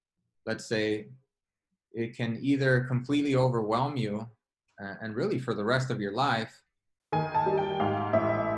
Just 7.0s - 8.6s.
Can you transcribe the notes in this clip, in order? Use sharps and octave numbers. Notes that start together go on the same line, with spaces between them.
D#3 G#5
A5
G3
G5
G#2 F5
A1 E5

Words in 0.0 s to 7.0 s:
let's say, it can either completely overwhelm you and really for the rest of your life